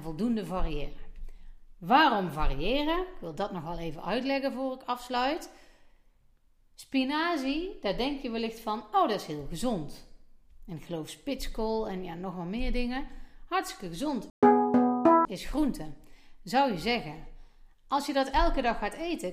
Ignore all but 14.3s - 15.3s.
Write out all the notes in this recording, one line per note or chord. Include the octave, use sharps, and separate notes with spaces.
B3 G#4
B3
E4